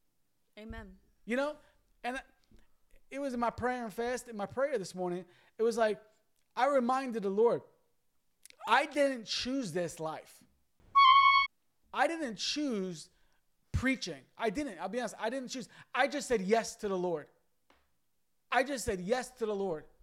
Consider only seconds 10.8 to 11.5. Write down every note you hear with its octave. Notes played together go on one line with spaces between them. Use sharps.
C#6
C6
C#6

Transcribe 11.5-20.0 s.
I didn't choose preaching. I didn't. I'll be honest. I didn't choose. I just said yes to the Lord. I just said yes to the Lord.